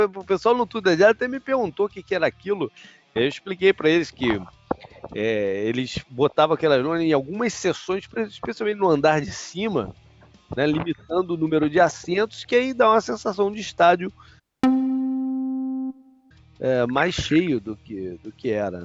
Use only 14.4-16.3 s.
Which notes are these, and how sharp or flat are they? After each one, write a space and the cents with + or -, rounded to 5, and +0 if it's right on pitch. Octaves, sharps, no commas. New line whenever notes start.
C4 +5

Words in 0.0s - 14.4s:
O pessoal no Tudo até me perguntou o que, que era aquilo. Eu expliquei para eles que é, eles botavam aquela lona em algumas sessões, especialmente no andar de cima, né, limitando o número de assentos, que aí dá uma sensação de estádio